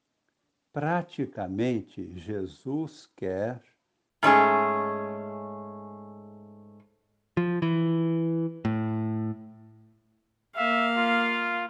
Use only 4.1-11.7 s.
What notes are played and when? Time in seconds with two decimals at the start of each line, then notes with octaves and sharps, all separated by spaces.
4.23 G#2 A3 C#4 G#4
7.37 F3
7.62 E3
8.65 A2
10.57 A#3 E5 F5
10.97 F4